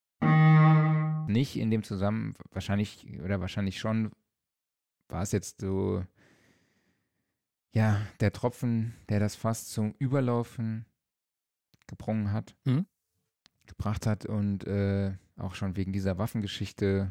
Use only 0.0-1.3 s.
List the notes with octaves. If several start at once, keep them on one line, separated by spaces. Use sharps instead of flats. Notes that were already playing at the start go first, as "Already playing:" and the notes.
D#3